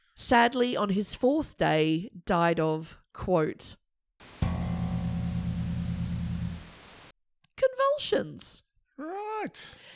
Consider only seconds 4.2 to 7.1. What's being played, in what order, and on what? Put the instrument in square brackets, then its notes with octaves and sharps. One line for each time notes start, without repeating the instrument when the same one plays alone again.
[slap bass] E1 A#1